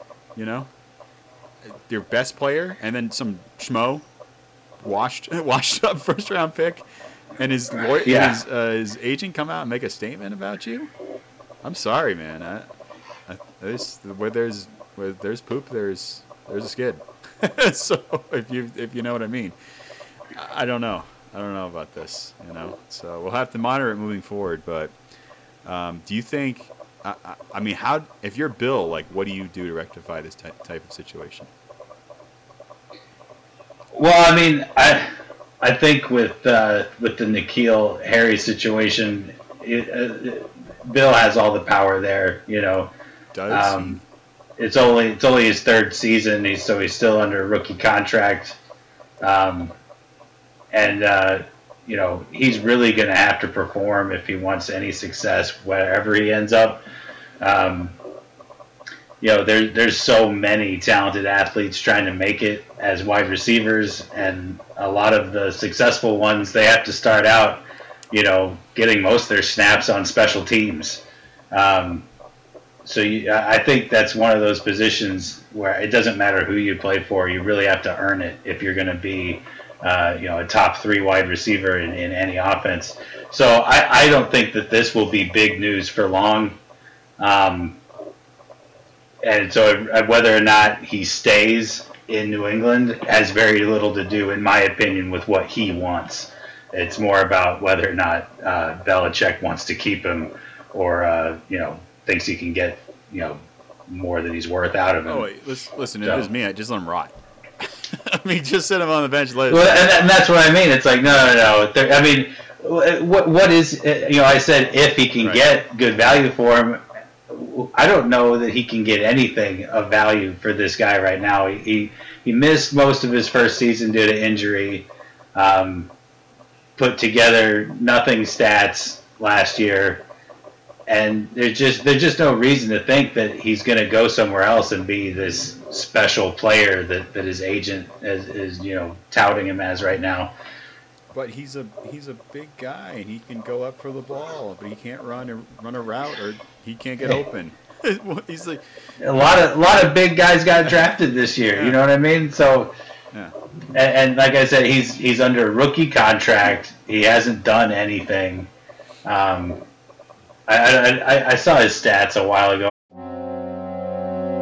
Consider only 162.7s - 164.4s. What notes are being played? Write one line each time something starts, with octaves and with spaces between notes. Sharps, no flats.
F#2 F#3 C4